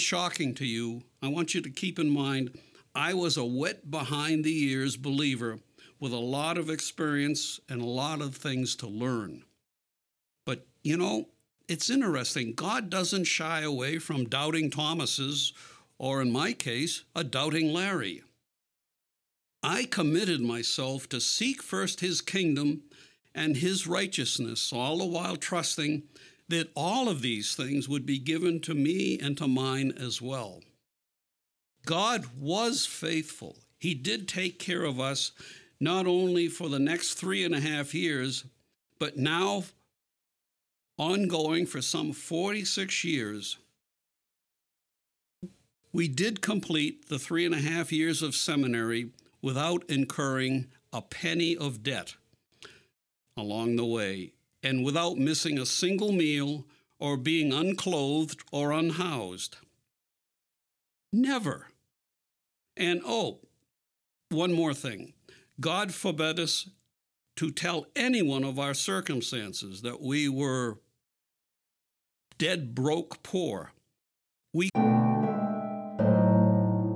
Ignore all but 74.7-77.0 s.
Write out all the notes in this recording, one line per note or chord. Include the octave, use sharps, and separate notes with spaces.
B2 D3 A3 G5
G#3 E5 G5
A2 F#3 D#4 C5 D#5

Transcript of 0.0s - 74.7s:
shocking to you, I want you to keep in mind I was a wet behind the ears believer with a lot of experience and a lot of things to learn. But you know, it's interesting. God doesn't shy away from doubting Thomas's, or in my case, a doubting Larry. I committed myself to seek first his kingdom and his righteousness, all the while trusting that all of these things would be given to me and to mine as well. God was faithful. He did take care of us not only for the next three and a half years, but now ongoing for some 46 years. We did complete the three and a half years of seminary without incurring a penny of debt along the way, and without missing a single meal or being unclothed or unhoused. Never. And oh, one more thing God forbid us to tell anyone of our circumstances that we were dead broke poor. We